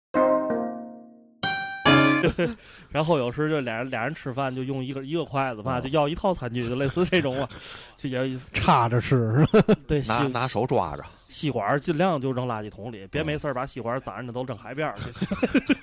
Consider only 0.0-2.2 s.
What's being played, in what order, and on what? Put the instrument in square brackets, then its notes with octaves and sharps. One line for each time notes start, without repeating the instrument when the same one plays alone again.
[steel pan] C4 D#4 C5
A#3
[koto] G5
[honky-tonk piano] C#3 D#4 [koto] F4 D5 [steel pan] G#5